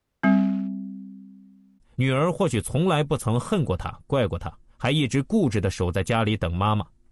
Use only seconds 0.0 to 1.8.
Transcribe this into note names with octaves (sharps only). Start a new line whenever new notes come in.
G3 C4